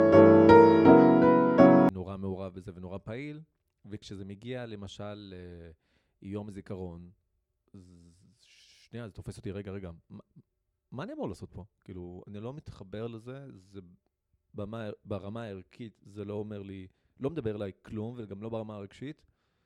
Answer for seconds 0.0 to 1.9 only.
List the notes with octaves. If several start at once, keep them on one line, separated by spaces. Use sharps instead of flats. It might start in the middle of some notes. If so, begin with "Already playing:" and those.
Already playing: G2 E3 A3 C#5
G2 E3 A3 C#5
A#4
C#3 F#3 B3 E4 A#4
B4
C#3 F#3 B3 E4 C#5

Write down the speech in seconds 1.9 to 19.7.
נורא מעורב בזה ונורא פעיל, וכשזה מגיע למשל אה, יום זיכרון, שנייה, זה תופס אותי, רגע, רגע, מה- מה אני אמור לעשות פה? כאילו, אני לא מתחבר לזה, זה במה, ברמה הערכית, זה לא אומר לי, לא מדבר אליי כלום, וגם לא ברמה הרגשית,